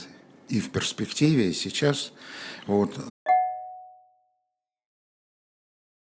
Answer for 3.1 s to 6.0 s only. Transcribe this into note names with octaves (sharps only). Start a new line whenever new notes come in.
D#5 F#5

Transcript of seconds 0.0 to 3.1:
и в перспективе, и сейчас. Вот.